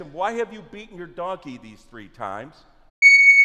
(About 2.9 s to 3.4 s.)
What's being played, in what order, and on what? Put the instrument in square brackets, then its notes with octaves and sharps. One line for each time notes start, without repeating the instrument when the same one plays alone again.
[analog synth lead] C#7